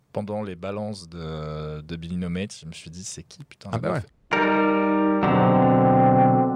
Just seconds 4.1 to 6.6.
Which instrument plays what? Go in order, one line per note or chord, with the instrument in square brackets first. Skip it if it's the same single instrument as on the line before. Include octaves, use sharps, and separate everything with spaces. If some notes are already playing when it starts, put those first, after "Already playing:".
[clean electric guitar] G3 A#4 [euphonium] D#4
[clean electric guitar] B2 D3 F#3 [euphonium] C4